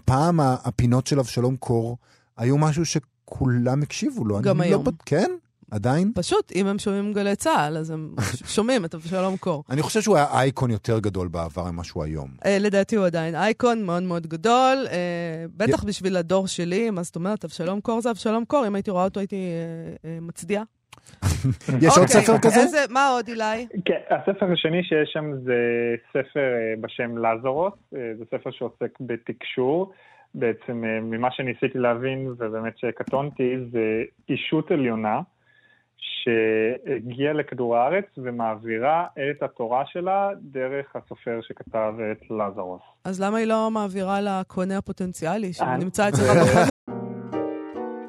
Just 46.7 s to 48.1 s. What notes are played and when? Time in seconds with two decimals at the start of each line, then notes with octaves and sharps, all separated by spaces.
46.88 B2 G3 A#3
47.32 D#4 G4 A4 A#4 C#5 D5
47.74 A#3 D#4 F#4 B4 F#5 A5